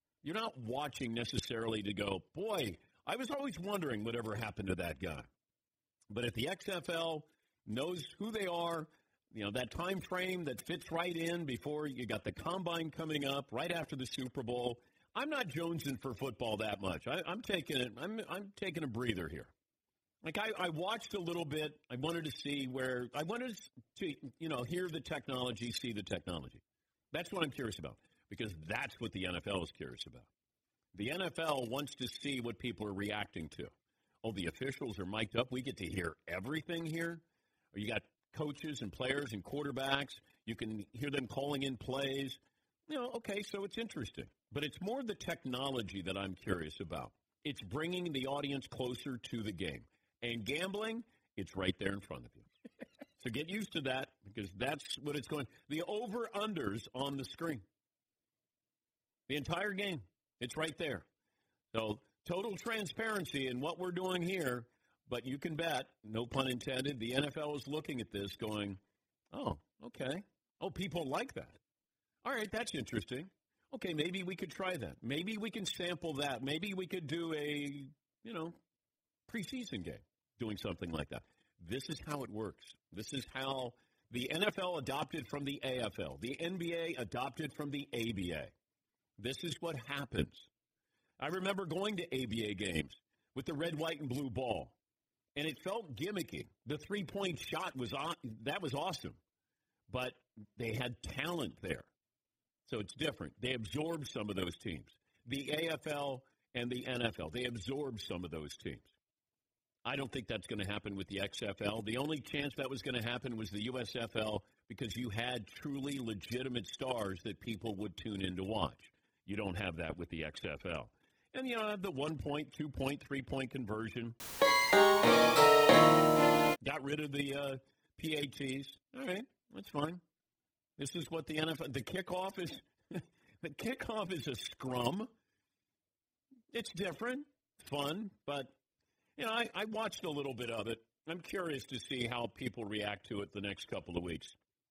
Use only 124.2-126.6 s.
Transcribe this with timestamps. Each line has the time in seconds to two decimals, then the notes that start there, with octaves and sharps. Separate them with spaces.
124.42 C#5 B5 C7
124.73 G#3 G4 A#5 C#6
125.03 A#2 D#3 E3 C#4 D#5 G#5 D6
125.36 D3 A#4 D#5 E5 A#5
125.69 A#2 D#3 F3 C4 E4 C#5
126.17 D4 F4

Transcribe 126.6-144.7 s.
Got rid of the uh, PATs. All right, that's fine. This is what the NFL, the kickoff is, the kickoff is a scrum. It's different, fun, but, you know, I, I watched a little bit of it. I'm curious to see how people react to it the next couple of weeks.